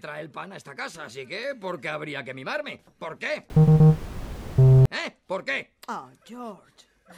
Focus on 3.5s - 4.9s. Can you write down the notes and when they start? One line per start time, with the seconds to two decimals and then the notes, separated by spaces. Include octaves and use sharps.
3.56 D#3
3.67 D#3
3.80 D#3
4.58 C3